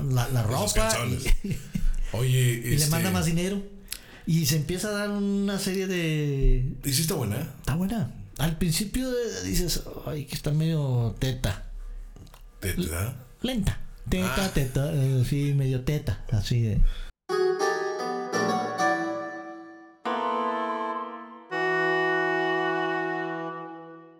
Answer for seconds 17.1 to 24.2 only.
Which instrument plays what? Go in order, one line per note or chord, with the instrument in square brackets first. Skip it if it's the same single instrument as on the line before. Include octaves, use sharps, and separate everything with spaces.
[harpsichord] F#4 G#4
D#4 G4 A4 G#5 A#5
B3
A#1 A3 D4 A#4 B4
C#5 F#5
E4 D5 E5 F#5
[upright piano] A#3 [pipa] B3 [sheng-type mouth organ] E4 A4 [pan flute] C6
[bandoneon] E3 [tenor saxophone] F#4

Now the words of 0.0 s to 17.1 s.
la, la Esos ropa y, Oye, y le este, manda más dinero. Y se empieza a dar una serie de... ¿Y sí está buena? Está buena. Al principio eh, dices, ay, que está medio teta. ¿Te, te da? Lenta. Teta, Ah. teta, eh, sí, medio teta, así de.